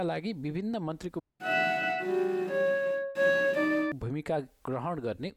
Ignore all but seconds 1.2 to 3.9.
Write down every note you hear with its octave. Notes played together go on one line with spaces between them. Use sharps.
E5 F#5
G3 F#4
C#5
C#5
D#4 D5